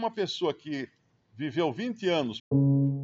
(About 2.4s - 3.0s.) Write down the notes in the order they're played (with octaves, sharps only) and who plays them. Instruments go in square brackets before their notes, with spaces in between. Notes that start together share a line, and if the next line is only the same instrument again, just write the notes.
[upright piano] C#3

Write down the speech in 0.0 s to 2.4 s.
uma pessoa que viveu 20 anos